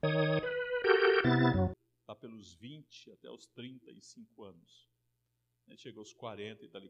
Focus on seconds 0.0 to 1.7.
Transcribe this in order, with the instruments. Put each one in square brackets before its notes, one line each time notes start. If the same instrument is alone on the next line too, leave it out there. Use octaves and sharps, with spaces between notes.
[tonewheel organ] D#3 C#5 D#6
B4
F#4 G4 A4 A#4 G6
C3 B3 E4 A6
F#2 F#3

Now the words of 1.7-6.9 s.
lá pelos 20 até os 35 anos. Chega aos 40 e dali